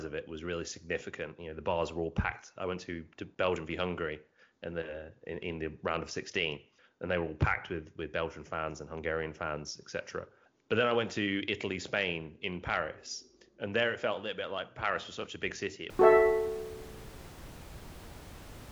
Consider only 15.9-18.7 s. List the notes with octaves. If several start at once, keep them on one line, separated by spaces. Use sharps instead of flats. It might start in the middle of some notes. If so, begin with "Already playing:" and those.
F#4 A4 E5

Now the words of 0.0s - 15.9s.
of it was really significant. You know, the bars were all packed. I went to, to Belgium v Hungary in the in, in the round of 16, and they were all packed with with Belgian fans and Hungarian fans, etc. But then I went to Italy, Spain in Paris, and there it felt a little bit like Paris was such a big city, it